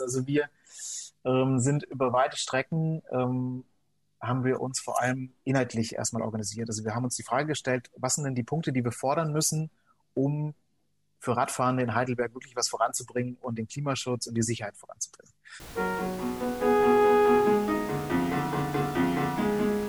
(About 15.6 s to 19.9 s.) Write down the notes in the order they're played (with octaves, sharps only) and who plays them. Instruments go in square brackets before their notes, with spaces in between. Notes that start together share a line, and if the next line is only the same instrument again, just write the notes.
[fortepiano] F#3 [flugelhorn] A#4
[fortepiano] F#3
B2
B3
[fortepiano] B3 [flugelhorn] G#4
[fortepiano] B2
B3
B2
G#3
D#4
D3
F2
D3
D3
D3
F2
D3
G#3
G#3